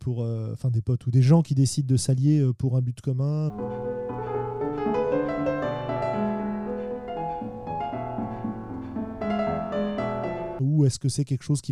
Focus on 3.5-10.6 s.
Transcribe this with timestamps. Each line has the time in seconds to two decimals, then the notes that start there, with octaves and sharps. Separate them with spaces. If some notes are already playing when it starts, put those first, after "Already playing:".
Already playing: G#2
3.58 B2 B4
3.84 B3
4.09 B2 B4
4.18 A4
4.27 G#4
4.35 B2 A4
4.61 D3 A4
4.78 G#4
4.86 A3
4.94 B4
5.11 D3 C5
5.29 E5
5.37 D3
5.46 C5
5.62 B2 D5
5.89 B2 E5
5.96 D5
6.02 E5
6.13 G#3
6.39 G#3
6.66 B3
6.91 B3
7.08 F5
7.16 E3 G#5
7.41 A2
7.67 E2 G#5
7.80 F5
7.92 B2 E5
8.07 F5
8.18 A2
8.44 A2
8.69 F2
8.96 A3
9.21 G#3 E5
9.30 F5
9.39 E5
9.47 E2
9.72 G#3 D5
9.98 B2 E5
10.23 F3 E5